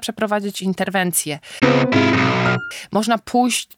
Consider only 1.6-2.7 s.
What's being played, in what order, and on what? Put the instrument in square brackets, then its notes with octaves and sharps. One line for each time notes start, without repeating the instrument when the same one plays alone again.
[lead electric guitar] C#2 [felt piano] B3 C4 B4
[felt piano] G#2 C3 [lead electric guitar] E4 F4
[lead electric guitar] B1 F#2
[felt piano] F6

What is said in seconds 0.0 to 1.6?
przeprowadzić interwencję,